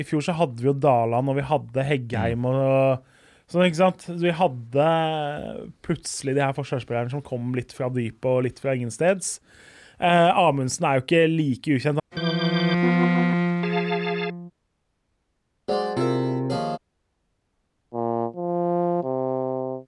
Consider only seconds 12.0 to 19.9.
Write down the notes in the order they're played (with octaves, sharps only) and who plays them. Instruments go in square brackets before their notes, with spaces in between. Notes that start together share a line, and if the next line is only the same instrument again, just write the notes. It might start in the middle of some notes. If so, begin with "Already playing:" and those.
[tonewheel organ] E3 D6 G6 [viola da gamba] F3
[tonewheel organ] B3 F4
G#4 F5 A5
[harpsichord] F#3 G#3 [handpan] G#4 C5 D5
[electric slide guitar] C3 [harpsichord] E4 E5 [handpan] F4 A#4
[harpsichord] D#2 F3 G#4 [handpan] C#5
[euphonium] A#2
F3
C3